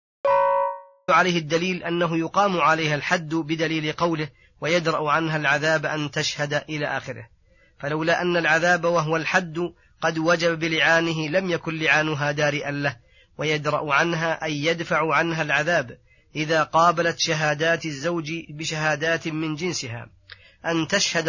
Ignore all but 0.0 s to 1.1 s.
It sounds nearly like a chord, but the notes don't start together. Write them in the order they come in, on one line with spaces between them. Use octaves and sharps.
C#5 B5 A#5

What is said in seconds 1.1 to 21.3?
عليه الدليل أنه يقام عليها الحد بدليل قوله ويدرأ عنها العذاب أن تشهد إلى آخره. فلولا أن العذاب وهو الحد قد وجب بلعانه لم يكن لعانها دارئا له ويدرأ عنها أي يدفع عنها العذاب إذا قابلت شهادات الزوج بشهادات من جنسها. أن تشهد